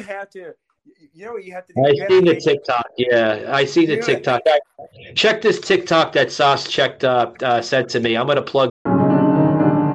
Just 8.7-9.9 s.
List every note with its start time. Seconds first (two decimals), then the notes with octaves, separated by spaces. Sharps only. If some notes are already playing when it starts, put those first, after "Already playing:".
8.85 B1 A#2 C#3 G3 C#4
9.00 D#4
9.10 D3 D4
9.35 D#3 D#4
9.60 B1 A#2 D3 G3 D4